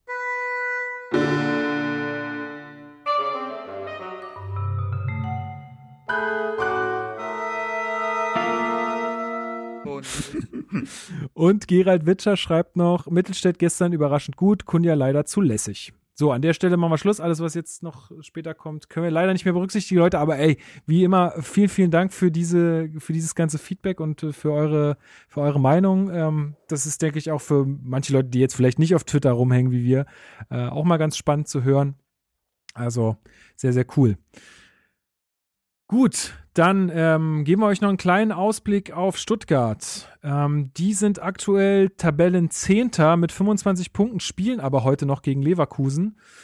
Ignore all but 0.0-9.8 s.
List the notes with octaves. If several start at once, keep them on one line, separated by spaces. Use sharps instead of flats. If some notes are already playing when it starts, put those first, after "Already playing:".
B4
A#2 D3
D5
C#3
C4
A3
G2
D#5
F#3
D6
G2
C3
B2
C#3
A3
F#5
A3 G#4 B5 F#6 G6
A2 F#4 C6 D6 F#6
A3 A#4 E5 D#6
A#3 F4 F5